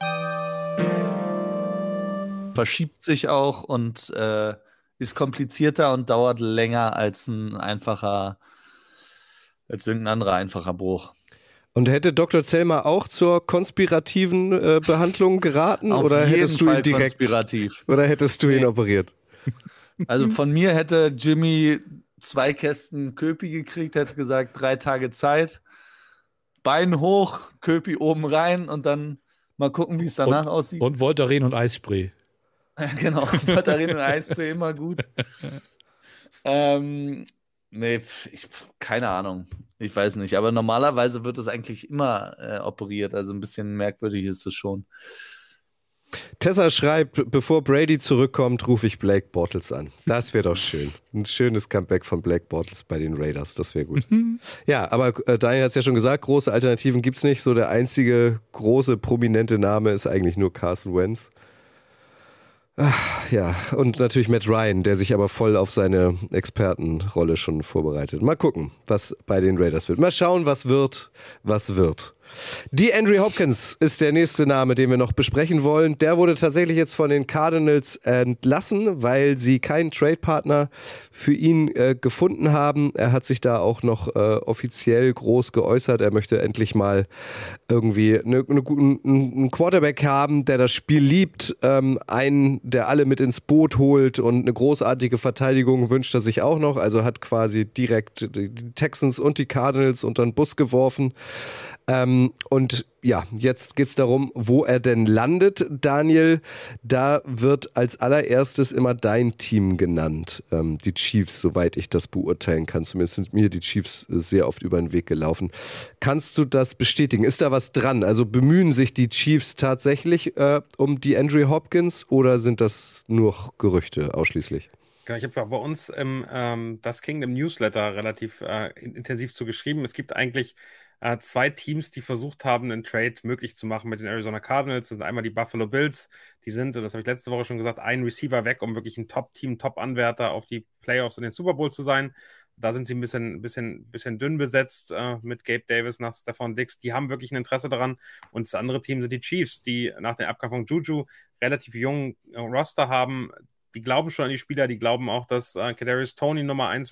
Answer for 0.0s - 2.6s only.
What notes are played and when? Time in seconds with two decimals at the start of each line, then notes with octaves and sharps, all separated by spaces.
0.01 E3 D5 G5 D#6
0.78 D#3 F3 G3 A3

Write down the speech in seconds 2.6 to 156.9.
verschiebt sich auch und äh, ist komplizierter und dauert länger als ein einfacher, als irgendein anderer einfacher Bruch. Und hätte Dr. Zellmer auch zur konspirativen äh, Behandlung geraten Auf oder hättest du ihn direkt konspirativ. oder hättest du ihn Nee. operiert? Also von mir hätte Jimmy zwei Kästen Köpi gekriegt, hätte gesagt, drei Tage Zeit. Bein hoch, Köpi oben rein und dann mal gucken, wie es danach aussieht. Und Voltaren und Eisspray. Ja, genau, Batterien und Eisspray immer gut. ähm, nee, ich, keine Ahnung. Ich weiß nicht. Aber normalerweise wird es eigentlich immer äh, operiert. Also ein bisschen merkwürdig ist es schon. Tessa schreibt, bevor Brady zurückkommt, rufe ich Blake Bortles an. Das wäre doch schön. Ein schönes Comeback von Blake Bortles bei den Raiders, das wäre gut. ja, aber äh, Daniel hat es ja schon gesagt, große Alternativen gibt's nicht. So der einzige große, prominente Name ist eigentlich nur Carson Wentz. Ach, ja, und natürlich Matt Ryan, der sich aber voll auf seine Expertenrolle schon vorbereitet. Mal gucken, was bei den Raiders wird. Mal schauen, was wird, was wird. Die Andrew Hopkins ist der nächste Name, den wir noch besprechen wollen. Der wurde tatsächlich jetzt von den Cardinals entlassen, weil sie keinen Trade-Partner für ihn äh, gefunden haben. Er hat sich da auch noch äh, offiziell groß geäußert. Er möchte endlich mal irgendwie eine, eine, einen Quarterback haben, der das Spiel liebt, ähm, einen, der alle mit ins Boot holt und eine großartige Verteidigung wünscht er sich auch noch. Also hat quasi direkt die Texans und die Cardinals unter den Bus geworfen. Ähm, und ja, jetzt geht's darum, wo er denn landet, Daniel. Da wird als allererstes immer dein Team genannt. Ähm, die Chiefs, soweit ich das beurteilen kann. Zumindest sind mir die Chiefs äh, sehr oft über den Weg gelaufen. Kannst du das bestätigen? Ist da was dran? Also bemühen sich die Chiefs tatsächlich äh, um die Andrew Hopkins oder sind das nur Gerüchte ausschließlich? Genau, Ich habe bei uns im ähm, Das Kingdom Newsletter relativ äh, in- intensiv zu geschrieben. Es gibt eigentlich äh, zwei Teams, die versucht haben, einen Trade möglich zu machen mit den Arizona Cardinals. Das sind einmal die Buffalo Bills. Die sind, das habe ich letzte Woche schon gesagt, ein Receiver weg, um wirklich ein Top-Team, Top-Anwärter auf die Playoffs und den Super Bowl zu sein. Da sind sie ein bisschen, bisschen, bisschen dünn besetzt äh, mit Gabe Davis nach Stefan Dix. Die haben wirklich ein Interesse daran. Und das andere Team sind die Chiefs, die nach dem Abgang von Juju relativ jungen Roster haben, die glauben schon an die Spieler, die glauben auch, dass äh, Kadarius Tony Nummer 1